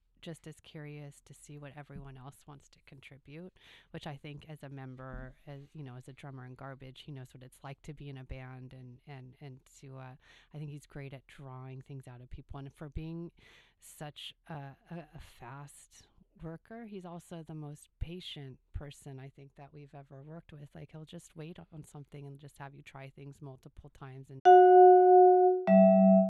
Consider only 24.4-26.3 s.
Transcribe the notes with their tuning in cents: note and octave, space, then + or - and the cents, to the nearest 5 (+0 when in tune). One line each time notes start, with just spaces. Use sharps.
F#4 -5 F#5 -45
G3 -40 E5 +0